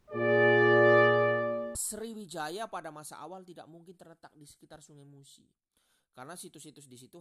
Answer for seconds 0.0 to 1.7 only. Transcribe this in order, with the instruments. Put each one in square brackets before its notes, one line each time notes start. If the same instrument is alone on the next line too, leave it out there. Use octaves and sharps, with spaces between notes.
[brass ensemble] A#2 G#4 D5